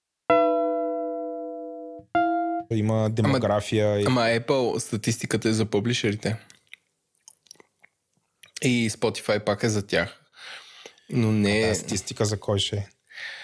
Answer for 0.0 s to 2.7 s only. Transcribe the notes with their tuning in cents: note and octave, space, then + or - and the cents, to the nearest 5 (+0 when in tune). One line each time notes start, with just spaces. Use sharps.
D#4 -15 B4 +0 E5 +40
E4 +0 F5 +0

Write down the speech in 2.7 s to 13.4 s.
има демография. Ама, и... ама Apple статистиката е за публишерите. И Spotify пак е за тях. Но не е... статистика за кой ще е?